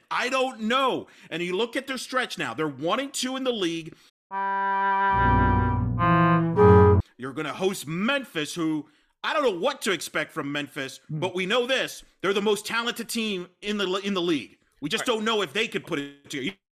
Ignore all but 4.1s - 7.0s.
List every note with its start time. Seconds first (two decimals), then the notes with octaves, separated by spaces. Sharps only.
4.32 G3
5.13 A#1 F#2 B3
5.99 E3 F3
6.57 F#2 A2 G3 G#4